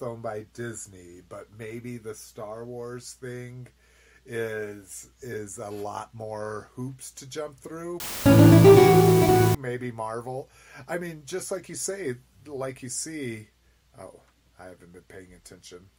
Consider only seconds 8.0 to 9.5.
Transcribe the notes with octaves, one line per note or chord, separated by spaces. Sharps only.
A2 E3 C#4
D4
E4
G4
A2 E3 F#4
E4
A2 E3 F#4